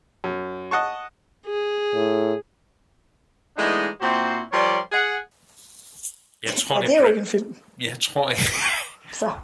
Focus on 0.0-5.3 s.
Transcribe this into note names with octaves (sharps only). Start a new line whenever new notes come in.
F#2
D#5 F#5 A5 C#6
G#4
A2
E3 G#3 A3 B3 D4 D#4
A#2 C4 E4 F#4 C5
F3 G3 A#4 C#5 D5 C6
G#4 F#5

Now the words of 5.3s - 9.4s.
Jeg tror, Ja, det det er jo Brad- ikke en film. Jeg tror, Så.